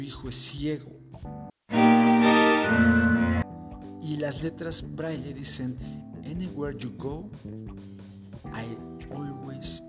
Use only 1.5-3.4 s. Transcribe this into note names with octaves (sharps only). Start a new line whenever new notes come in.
A#2 A#3 B3 D#4 G4
D#4 G4 A#4 D#5 A5
F2 A#2 A3 F#6
F2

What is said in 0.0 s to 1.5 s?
hijo es ciego.